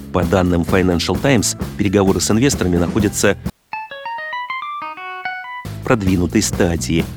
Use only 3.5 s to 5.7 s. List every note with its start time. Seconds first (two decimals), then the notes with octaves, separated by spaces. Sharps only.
3.73 A5
3.91 C#5
4.05 A#5
4.18 D#5
4.33 B5
4.50 C6
4.62 D6
4.82 D#4
4.97 F#4
5.25 F#5
5.44 B5